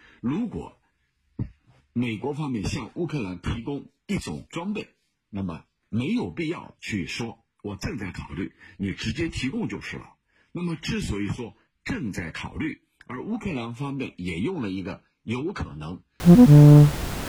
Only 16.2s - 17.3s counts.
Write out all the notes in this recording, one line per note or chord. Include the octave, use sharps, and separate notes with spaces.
F3
B3
D3